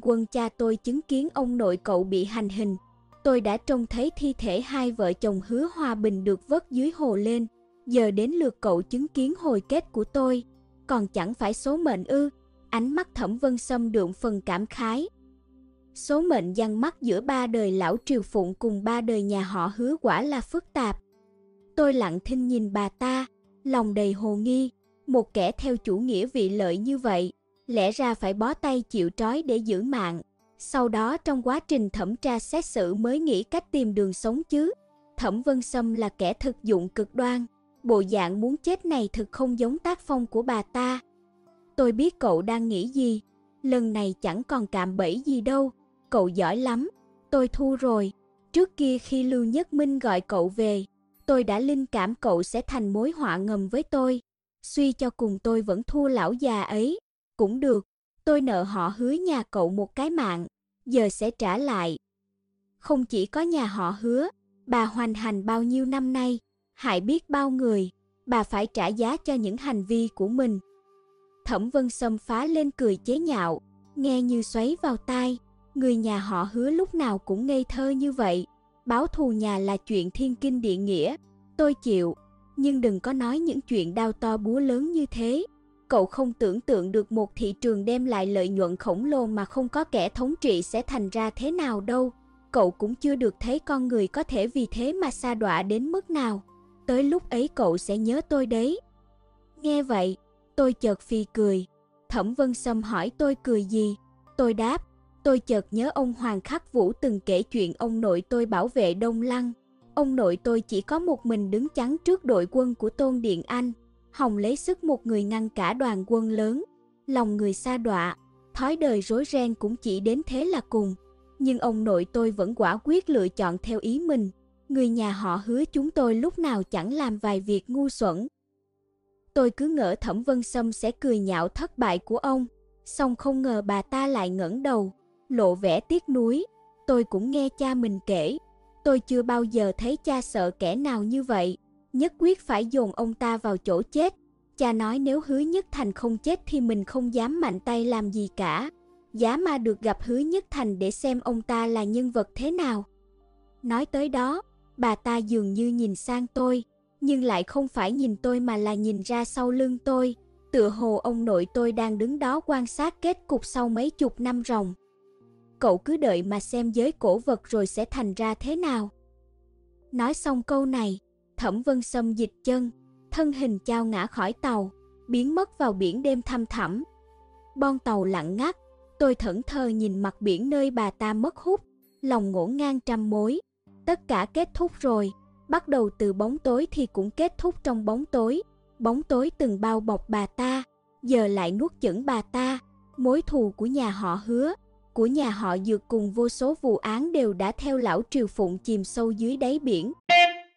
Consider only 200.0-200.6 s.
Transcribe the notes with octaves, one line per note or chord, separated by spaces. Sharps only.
F4